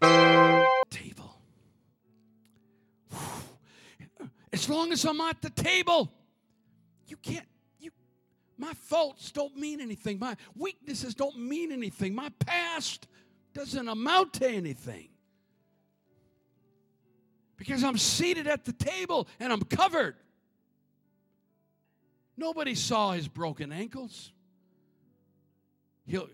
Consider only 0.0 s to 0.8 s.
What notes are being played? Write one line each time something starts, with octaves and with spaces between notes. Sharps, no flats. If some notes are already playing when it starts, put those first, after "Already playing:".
E3 C5 G5 C6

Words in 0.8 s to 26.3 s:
table. As long as I'm at the table, you can't, you, my faults don't mean anything. My weaknesses don't mean anything. My past doesn't amount to anything. Because I'm seated at the table and I'm covered. Nobody saw his broken ankles. He'll,